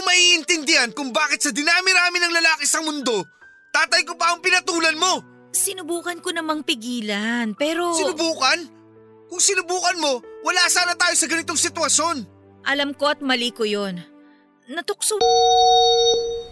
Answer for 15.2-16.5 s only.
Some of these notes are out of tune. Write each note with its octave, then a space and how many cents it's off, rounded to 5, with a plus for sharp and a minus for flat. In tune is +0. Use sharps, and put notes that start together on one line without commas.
A#4 +0 F#5 +0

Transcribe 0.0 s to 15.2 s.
maiintindihan kung bakit sa dinami-rami ng lalaki sa mundo, tatay ko pa ang pinatulan mo. Sinubukan ko namang pigilan pero… Sinubukan? Kung sinubukan mo, wala sana tayo sa ganitong sitwasyon. Alam ko at mali ko yon. Natukso